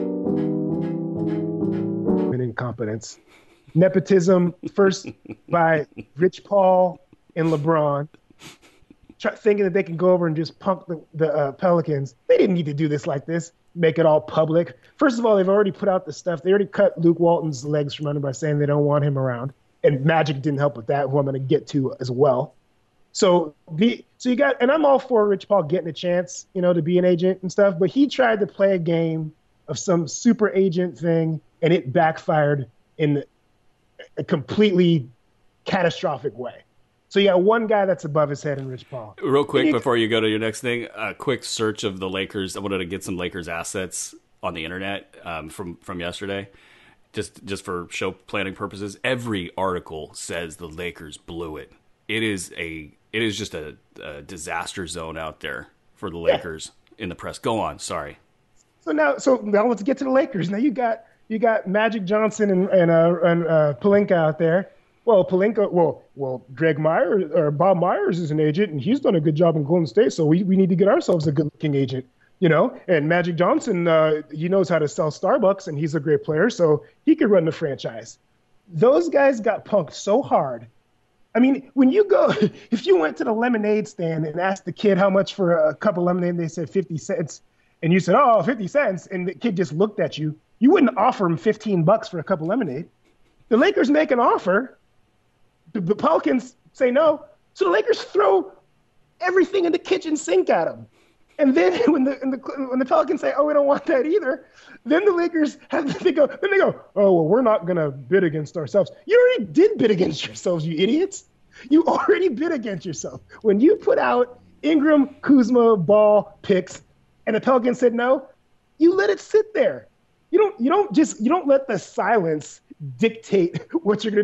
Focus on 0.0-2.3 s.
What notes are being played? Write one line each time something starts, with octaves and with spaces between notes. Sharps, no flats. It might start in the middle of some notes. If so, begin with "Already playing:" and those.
Already playing: F#3 B3 D4 G4 A#4
D#3 G3 B3 D#4 G4
E3 G3 C4
G#2 E3 G#3
A2 E3 G3
F#3 A3 D4 F#4 A#4